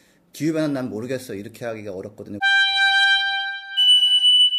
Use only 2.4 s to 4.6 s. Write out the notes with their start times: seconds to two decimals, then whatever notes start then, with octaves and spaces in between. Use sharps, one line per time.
2.41 G5
3.77 F#7